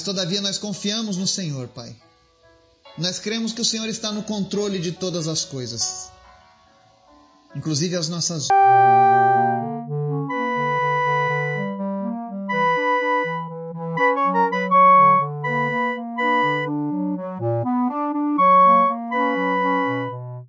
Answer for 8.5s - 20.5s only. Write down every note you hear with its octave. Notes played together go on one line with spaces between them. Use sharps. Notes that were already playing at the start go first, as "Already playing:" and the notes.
Already playing: G4 G5
B2
A#3
B2
A#3
D3
D3
C#4
A#3 B4 B5
D3
D3
D3
D3
G3
G3
A#3
G3
E3 B4 B5
D4
D4
E3
E3
E3
C#4 B4 B5
C#5 C#6
F#3
A#4 A#5
F#3
B4 B5
F#3 C#5 C#6
D3
D3
A#3 B4 B5
A#3
A#3
D4 B4 B5
D3
D4
F#3
F#3
A#2
B3
D4
D4
F#3 C#5 C#6
A#3
A#3
C#4 B4 B5
F#3
C#4
B2
B2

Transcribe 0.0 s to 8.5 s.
todavia nós confiamos no Senhor, Pai. Nós cremos que o Senhor está no controle de todas as coisas, inclusive as nossas